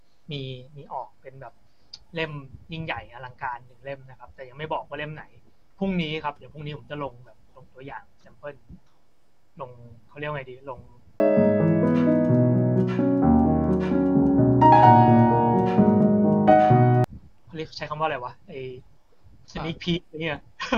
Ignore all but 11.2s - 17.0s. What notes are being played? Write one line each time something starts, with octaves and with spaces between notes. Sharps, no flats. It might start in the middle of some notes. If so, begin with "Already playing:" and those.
Already playing: G#3 D#4 C#5 E5
G#2
E3
B3
D#4
B2
F#3
F#3
C#4
D#2
D#3
F#3
C#4
C#2
B2
D#4 A#5
G#5
A#2 F#5 A#5
A#2
A#3
F#3
G#2
G#2
D#3
D#4 D#5 F#5
B2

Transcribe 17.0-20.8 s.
เขาเรียกใช้คำว่าอะไรวะไอ sneak peek เนี่ย